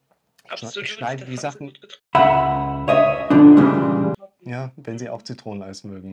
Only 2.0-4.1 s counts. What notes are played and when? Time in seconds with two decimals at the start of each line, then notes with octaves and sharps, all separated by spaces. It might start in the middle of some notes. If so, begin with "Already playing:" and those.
2.15 C#2 E5 F#5 B5
2.88 C#5 D#5 E5
3.30 B2 D3 F3 D4
3.57 A#2 C#3 E3 G3 G#3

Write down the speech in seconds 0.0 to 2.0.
Absolut. Ich schneide die Sachen,